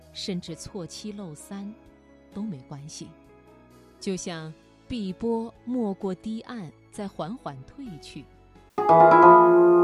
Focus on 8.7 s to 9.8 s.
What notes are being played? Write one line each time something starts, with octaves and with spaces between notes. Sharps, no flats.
G#4
E3
F4
E4
F3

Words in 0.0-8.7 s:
甚至错七漏三，都没关系。就像碧波没过堤岸，再缓缓退去，